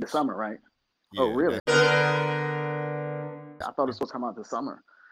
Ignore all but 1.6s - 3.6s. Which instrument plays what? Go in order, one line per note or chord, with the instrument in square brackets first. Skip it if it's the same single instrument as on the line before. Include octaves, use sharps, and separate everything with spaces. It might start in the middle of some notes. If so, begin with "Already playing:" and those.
[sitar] D3 B3 A#4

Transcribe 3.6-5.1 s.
I thought it was supposed to come out this summer.